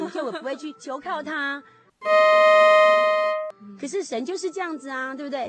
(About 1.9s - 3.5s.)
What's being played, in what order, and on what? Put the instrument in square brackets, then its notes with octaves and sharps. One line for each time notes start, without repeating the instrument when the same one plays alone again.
[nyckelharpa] D#5 C6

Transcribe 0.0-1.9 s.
以前我不会去求靠他，